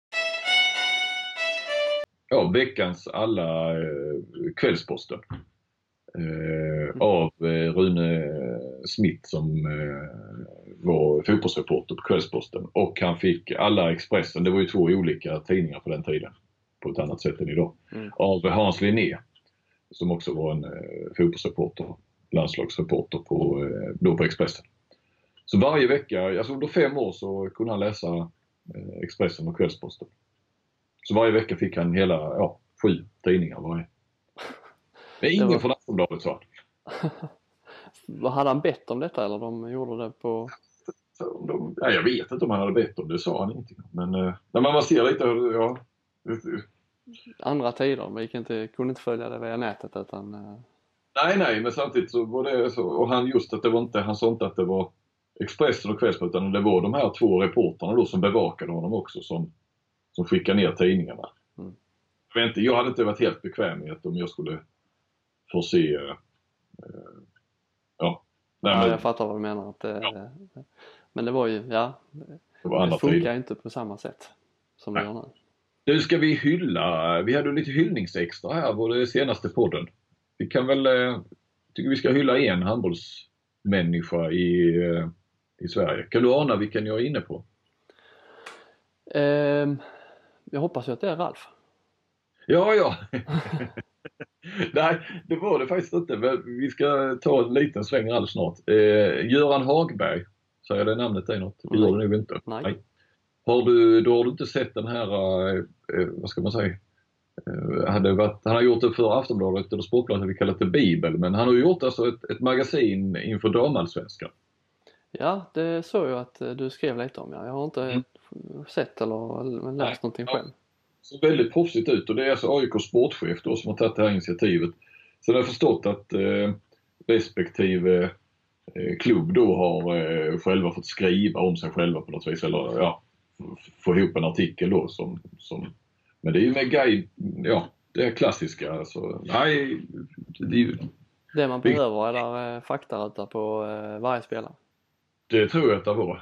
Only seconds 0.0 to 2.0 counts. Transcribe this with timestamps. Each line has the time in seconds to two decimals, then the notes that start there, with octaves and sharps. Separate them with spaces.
0.13 E5
0.44 F#5
0.75 F#5
1.36 E5
1.67 D5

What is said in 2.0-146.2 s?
ja, veckans alla eh, Kvällsposten. Eh, mm. av eh, Rune Smith som eh, var fotbollsreporter på Kvällsposten. Och han fick alla Expressen, det var ju två olika tidningar på den tiden. På ett annat sätt än idag. Mm. Av Hans Linné som också var en eh, fotbollsreporter, landslagsreporter på, eh, då på Expressen. Så varje vecka, alltså under fem år så kunde han läsa eh, Expressen och Kvällsposten. Så varje vecka fick han hela, ja, sju tidningar varje. Men ingen var... från Aftonbladet sa han. Hade han bett om detta eller de gjorde det på... De, ja, jag vet inte om han hade bett om det, sa han ingenting Men eh, när man ser lite, ja. Andra tider, vi kan inte, kunde inte följa det via nätet utan... Eh... Nej, nej, men samtidigt så var det så. Och han just att det var inte, han sa inte att det var Expressen och Kvällsposten. Det var de här två reportrarna då som bevakade honom också som, som skickade ner tidningarna. Mm. Jag, vet inte, jag hade inte varit helt bekväm att om jag skulle få se... Eh, ja. Nej, ja, men jag fattar vad du menar. Att, det- Men det var ju, ja. det var Det funkar ju inte på samma sätt som det gör nu. Nu ska vi hylla, vi hade lite hyllningsextra här på senaste podden. Vi kan väl, eh, tycker vi ska hylla en handbollsmänniska i, eh, i Sverige. Kan du ana vilken jag är inne på? Ehm, jag hoppas ju att det är Ralf. Ja, ja. Nej, det var det faktiskt inte. Men vi ska ta en liten sväng alldeles snart. Eh, Göran Hagberg, säger det namnet dig något? Det gör det nog inte. Nej. Har du, då har du inte sett den här, eh, eh, vad ska man säga? Eh, hade varit, han har gjort det för Aftonbladet eller Sportbladet, vi kallar det Bibel. Men han har gjort alltså ett, ett magasin inför damallsvenskan. Ja, det såg jag att eh, du skrev lite om. Ja. Jag har inte Mm. sett eller läst Nej. någonting Ja. själv. ser väldigt proffsigt ut och det är alltså AIKs sportchef då som har tagit det här initiativet. Sen har jag förstått att eh, respektive eh, klubb då har eh, själva fått skriva om sig själva på något vis eller ja, få ihop en artikel då som, som men det är ju med guide, ja det är klassiska alltså. Nej, det, är ju- Det man behöver är där eh, faktaruta på eh, varje spelare. Det tror jag att det var.